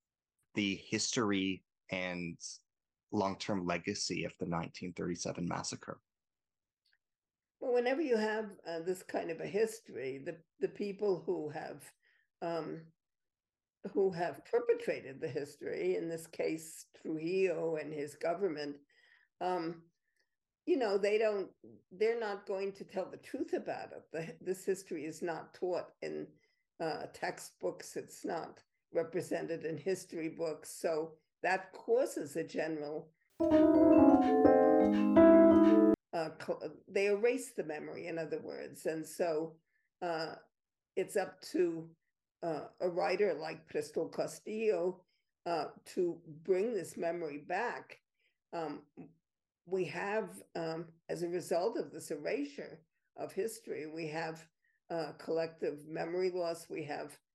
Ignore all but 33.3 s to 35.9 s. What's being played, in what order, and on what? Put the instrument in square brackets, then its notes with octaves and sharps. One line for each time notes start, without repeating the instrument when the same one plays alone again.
[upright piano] E4 [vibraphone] D#5
[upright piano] D#4
[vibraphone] F#4
[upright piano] E4
[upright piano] D#4 [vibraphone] C5
[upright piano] E4
D#4
[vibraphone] C4
[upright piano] C#4
[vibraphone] F#5
A4
[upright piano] C4 [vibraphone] D#5
[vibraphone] D#4
G#3
C4
[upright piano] E4 [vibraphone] F#4
[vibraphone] G#3
[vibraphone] D#4 [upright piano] E4
[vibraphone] A4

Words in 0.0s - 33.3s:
the history and long term legacy of the 1937 massacre? Well, whenever you have uh, this kind of a history, the, the people who have um, who have perpetrated the history, in this case Trujillo and his government, um, you know, they don't, they're not going to tell the truth about it. The, this history is not taught in uh, textbooks. It's not represented in history books. So that causes a general